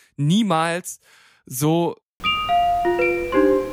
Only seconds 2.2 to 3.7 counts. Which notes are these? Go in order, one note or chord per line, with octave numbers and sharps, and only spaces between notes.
D#6 D7 F7
F5
F4
B4 D7
D4 D#4 G4 C5 C6